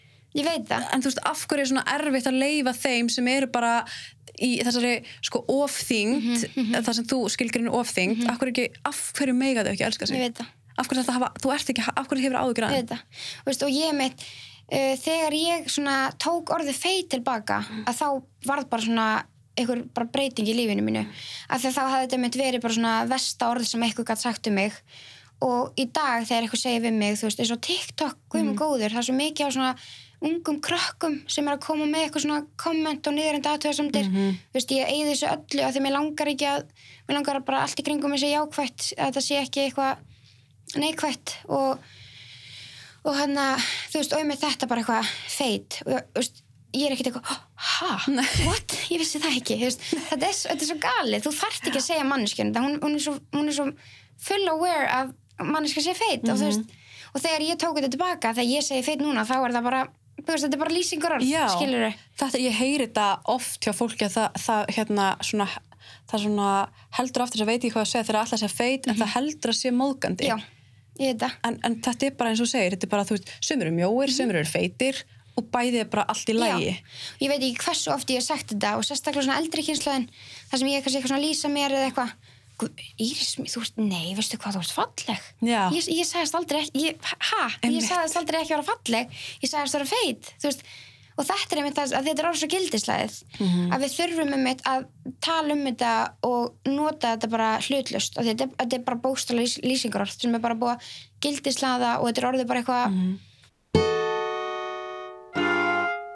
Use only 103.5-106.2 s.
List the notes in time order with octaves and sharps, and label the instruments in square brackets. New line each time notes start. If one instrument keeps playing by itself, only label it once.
[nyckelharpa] F#4 D#5 [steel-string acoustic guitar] A4
[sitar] G2 F4 [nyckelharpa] G#4 [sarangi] F5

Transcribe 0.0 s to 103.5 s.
ég veit það. En þú veist, af hverju er svona erfitt að leifa þeim sem eru bara í þessari sko ofþyngd Mhm, það sem þú skilgrinu ofþyngd hverju ekki, af hverju meiga þau ekki að elska sig? Ég veit það af hverju þetta hafa, þú ert ekki, af hverju hefur að það. Þú veist, og ég mitt uh, þegar ég svona tók orðið feit tilbaka að þá varð bara svona einhver bara breyting í lífinu mínu. Að þá hafði þetta mitt verið bara svona versta orð sem eitthvað gætt sagt um mig. Og í dag þegar eitthvað segir við mig þú veist, eins og TikTok, guðum góður það er svo mikið á svona ungum krökkum sem er að koma með eitthvað svona komment og niður en dagtöðasamdir mm veist, ég eigði þessu öllu að því mér langar ekki að mér langar bara allt í kringum þessi jákvætt að þetta sé ekki eitthvað neikvætt og og hann að, þú veist, og með þetta bara eitthvað feit og þú veist, ég er ekkert eitthvað, ha, what? Ég vissi það ekki, veist, þetta er, þetta er svo galið, þú þarft ekki að segja manneskjörn, hún, hún, hún er svo full aware af manneskjörn sé feit. Og þú veist, og þegar ég tók þetta tilbaka, þegar ég segi feit núna, þá er það bara, veist, þetta er bara lýsingur orð, Já, skilur þau? þetta, ég heyri þetta oft hjá fólki að það, það hérna svona það svona heldur aftur að veit ég hvað að segja þegar alltaf sé feit en það heldur að sé móðgandi. Já, ég. En, en þetta er bara eins og segir, þetta er bara þú veist, sömur eru mjóir, sömur eru feitir og bæði er bara allt í lægi Já, ég veit ekki hversu oft ég hef sagt þetta og sérstaklega svona eldri kynslaðin þar sem ég eitthvað svona að lýsa mér eða eitthvað. Íris, þú ert, nei, veistu hvað, þú ert falleg. Já. ég, ég sagðist aldrei ekki ég, ha, ég sagðist aldrei ekki að vera falleg. Ég sagðist að vera feit þú veist, og þetta er einmitt það að þetta er orðið svo gildislæðið Mhm. að við þurfum einmitt að tala um þetta og nota þetta bara hlutlust og þetta, þetta er bara bókstala lýsingarorð sem er bara búið að gildislaða og þetta er orðið bara eitthvað Mhm.